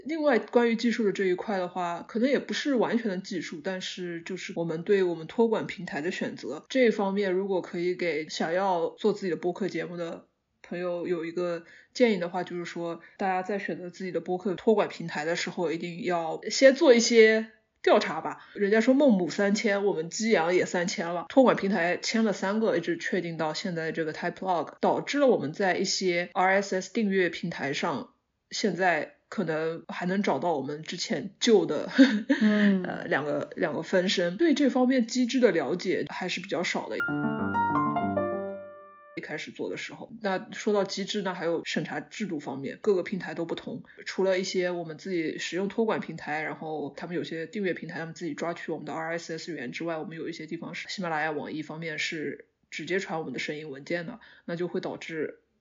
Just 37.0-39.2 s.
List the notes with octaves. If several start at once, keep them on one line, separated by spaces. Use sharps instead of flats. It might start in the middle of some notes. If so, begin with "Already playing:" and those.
Already playing: F6
D3
A3
G2
G2 A#5
D3
C6
A3
G2 F5
F4 D5
G3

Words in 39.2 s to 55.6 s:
一开始做的时候，那说到机制呢，还有审查制度方面，各个平台都不同。除了一些我们自己使用托管平台，然后他们有些订阅平台，他们自己抓取我们的 RSS 源之外，我们有一些地方是喜马拉雅、网易方面是直接传我们的声音文件的，那就会导致。